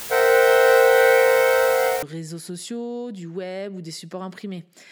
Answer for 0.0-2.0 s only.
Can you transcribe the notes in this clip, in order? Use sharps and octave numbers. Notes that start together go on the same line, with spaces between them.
A#4 C5 E5 F#5 G5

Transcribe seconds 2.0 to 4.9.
réseaux sociaux, du web ou des supports imprimés.